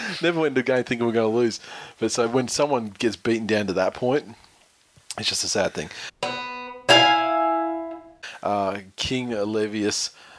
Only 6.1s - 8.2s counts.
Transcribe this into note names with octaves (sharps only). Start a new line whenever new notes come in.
B3
E4 F5 G#5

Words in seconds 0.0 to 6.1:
never went into a game thinking we're going to lose. But so when someone gets beaten down to that point, it's just a sad thing.